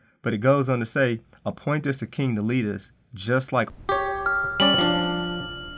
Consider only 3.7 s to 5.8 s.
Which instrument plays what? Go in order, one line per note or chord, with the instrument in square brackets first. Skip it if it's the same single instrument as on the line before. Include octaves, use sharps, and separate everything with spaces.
[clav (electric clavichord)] G4 C#5
[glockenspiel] F6
[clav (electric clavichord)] G3 C#4 D5 [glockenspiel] F#7
[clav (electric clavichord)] F3 D4